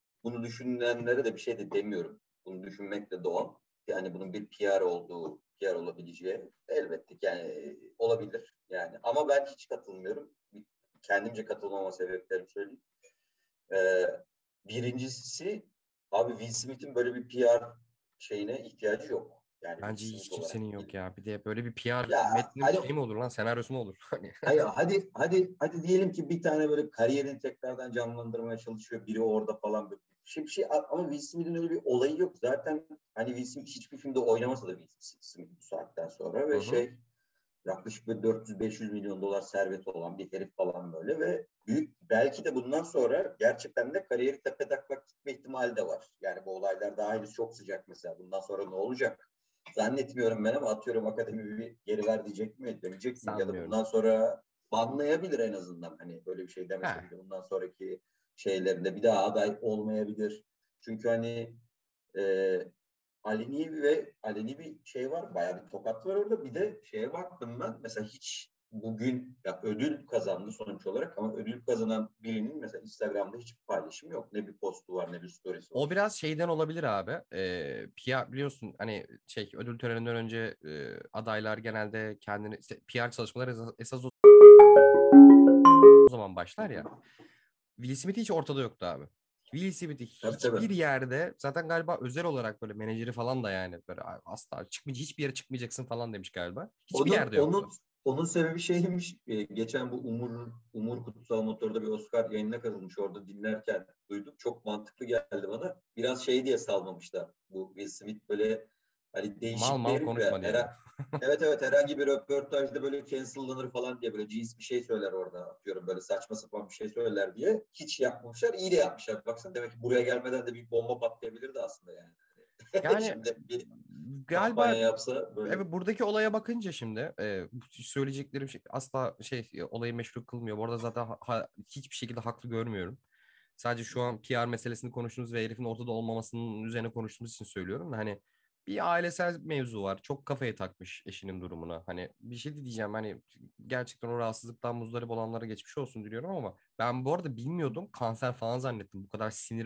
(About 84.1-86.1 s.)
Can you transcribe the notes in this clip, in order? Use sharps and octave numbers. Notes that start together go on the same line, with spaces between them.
G#4
G#4
G#5
C#5
F4
C#4
F4
C5
C6
G#4